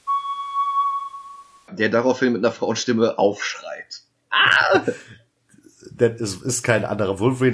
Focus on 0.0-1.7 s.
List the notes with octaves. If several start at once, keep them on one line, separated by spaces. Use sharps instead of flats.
C#6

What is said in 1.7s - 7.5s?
der daraufhin mit einer Frauenstimme aufschreit. Denn es ist kein anderer Wolverine,